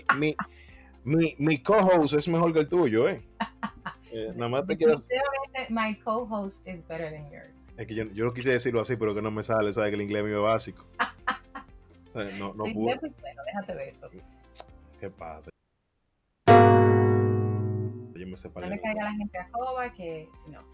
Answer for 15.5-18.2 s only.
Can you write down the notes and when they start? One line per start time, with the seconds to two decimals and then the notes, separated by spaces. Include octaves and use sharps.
16.48 G#2 B2 A#3 F#4 G#4 A#4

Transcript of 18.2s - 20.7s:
Yo me sé par No le caiga la gente a joba que no.